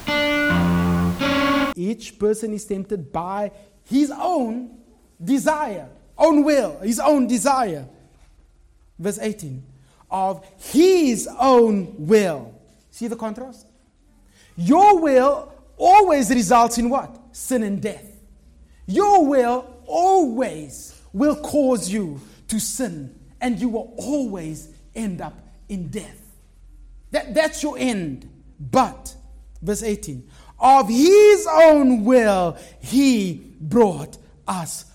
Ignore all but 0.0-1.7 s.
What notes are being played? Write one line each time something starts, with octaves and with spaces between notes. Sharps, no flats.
D4
F2
C#4 D4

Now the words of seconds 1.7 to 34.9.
Each person is tempted by his own desire, own will, his own desire. Verse 18. Of his own will. See the contrast? Your will always results in what? Sin and death. Your will always will cause you to sin, and you will always end up in death. That, that's your end. But, verse 18, of his own will he brought us